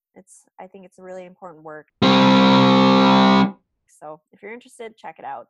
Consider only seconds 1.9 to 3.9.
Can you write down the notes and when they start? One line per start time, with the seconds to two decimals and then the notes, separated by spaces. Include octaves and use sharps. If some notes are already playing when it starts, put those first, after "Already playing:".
2.02 G3 C4